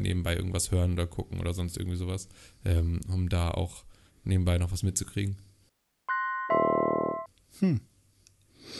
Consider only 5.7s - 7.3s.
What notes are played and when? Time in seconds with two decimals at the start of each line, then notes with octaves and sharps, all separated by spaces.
6.09 C6 F#6 A#6
6.50 D#1 E5 C6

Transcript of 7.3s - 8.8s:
Hm.